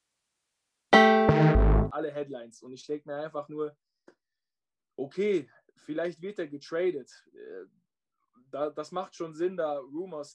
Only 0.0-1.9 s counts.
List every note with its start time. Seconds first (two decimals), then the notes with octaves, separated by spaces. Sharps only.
0.93 A3 G4
1.29 D#3
1.55 G#1